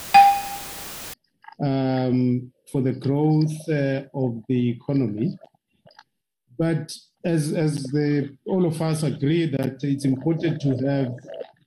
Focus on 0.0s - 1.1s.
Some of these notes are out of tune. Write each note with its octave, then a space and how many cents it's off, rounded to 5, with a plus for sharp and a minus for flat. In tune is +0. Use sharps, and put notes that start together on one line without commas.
G5 +35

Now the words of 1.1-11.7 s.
um, for the growth uh, of the economy. But as, as the, all of us agree that it's important to have